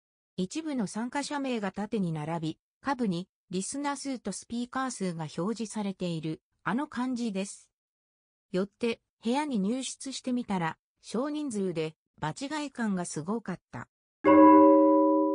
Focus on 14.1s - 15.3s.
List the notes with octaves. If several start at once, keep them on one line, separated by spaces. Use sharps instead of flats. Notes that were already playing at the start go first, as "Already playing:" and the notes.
D#4 G4 C#5 B5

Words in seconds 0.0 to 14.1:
一部の参加者名が縦に並び、下部にリスナー数とスピーカー数が表示されているあの感じです。よって部屋に入室してみたら少人数で場違い感がすごかった。